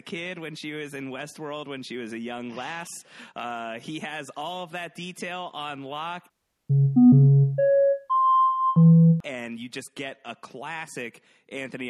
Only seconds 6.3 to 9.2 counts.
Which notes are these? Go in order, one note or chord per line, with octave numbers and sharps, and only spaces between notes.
C#3
B3
C#3
C#5
C6
E3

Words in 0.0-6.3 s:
kid when she was in Westworld when she was a young lass. Uh, he has all of that detail on lock,